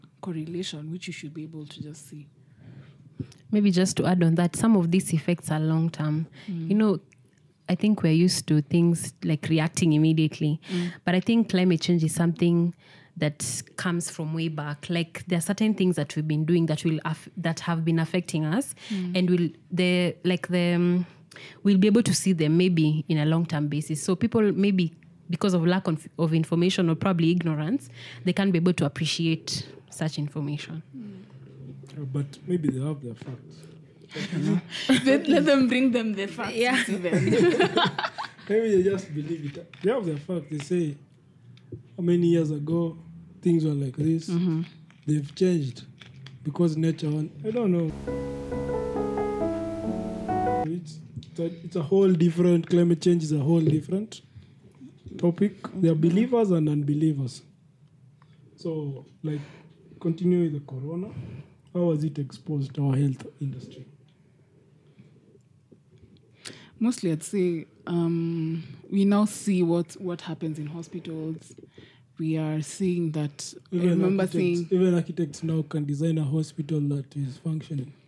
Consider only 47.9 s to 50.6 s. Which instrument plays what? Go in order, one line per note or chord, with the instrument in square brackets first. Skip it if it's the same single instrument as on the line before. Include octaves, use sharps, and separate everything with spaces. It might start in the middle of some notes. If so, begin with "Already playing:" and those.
Already playing: [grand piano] C#2
C#3 G#3 B4
C#2 B4
B4
A4
C#3 G#3 G#4
G#4
G#2 E4
F#3 A3
G#2 F#4
B4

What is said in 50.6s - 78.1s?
It's it's a, it's a whole different. Climate change is a whole different topic. There are believers and unbelievers. So, like, continue with the corona. How was it exposed to our health industry? Mostly, I'd say um, we now see what, what happens in hospitals. We are seeing that. I remember architects, saying even architects now can design a hospital that is functioning.